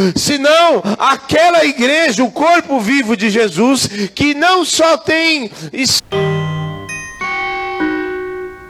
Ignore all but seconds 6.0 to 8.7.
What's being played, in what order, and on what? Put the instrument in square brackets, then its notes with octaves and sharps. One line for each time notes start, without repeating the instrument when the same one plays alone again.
[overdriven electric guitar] G2 [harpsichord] D#3 [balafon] G4 [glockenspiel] C6 B6 G7
[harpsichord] D#6 [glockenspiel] A#6
[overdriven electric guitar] F#4 G5 [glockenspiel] C#6 F#6 C#7
[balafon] D#4 [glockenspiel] F#6 G6 A#6